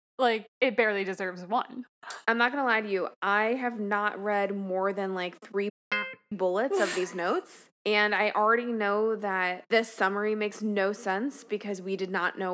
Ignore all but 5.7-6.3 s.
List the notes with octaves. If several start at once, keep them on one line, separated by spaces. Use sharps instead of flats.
G#3 C5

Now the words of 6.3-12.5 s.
bullets of these notes. And I already know that this summary makes no sense because we did not know